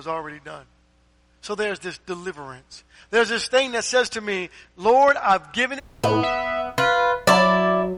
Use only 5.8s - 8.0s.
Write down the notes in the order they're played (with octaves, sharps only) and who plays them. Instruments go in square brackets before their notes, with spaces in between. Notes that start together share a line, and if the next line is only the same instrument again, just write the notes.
[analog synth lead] A2 [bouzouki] B3
[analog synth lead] E5
[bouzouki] F4 [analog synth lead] B4
[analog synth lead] F#3 [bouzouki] E4 D5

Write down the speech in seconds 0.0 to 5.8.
is already done. So there's this deliverance. There's this thing that says to me, Lord, I've given